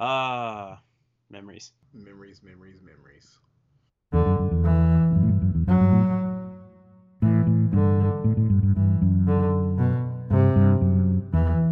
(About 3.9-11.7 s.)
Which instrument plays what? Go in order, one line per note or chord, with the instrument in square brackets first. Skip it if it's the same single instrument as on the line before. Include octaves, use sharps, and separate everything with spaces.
[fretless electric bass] E2 [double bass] D3
[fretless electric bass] F#2
F#2
E2
[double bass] E3
[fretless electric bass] E2
F#2
A2
G2
F#2
E2
[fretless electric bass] F#2 [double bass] F#3
[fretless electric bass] G2
A2
[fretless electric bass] A2 [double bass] E3
[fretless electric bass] A2
[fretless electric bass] G2 [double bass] D3
[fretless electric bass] A2
A2
G2
G2
[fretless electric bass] G2 [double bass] E3
[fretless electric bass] F#2
[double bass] D3
B2
[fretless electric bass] G2 [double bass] C3
[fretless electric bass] G2
F#2
[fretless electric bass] E2 [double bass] E3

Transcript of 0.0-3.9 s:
Ah, memories. Memories, memories, memories.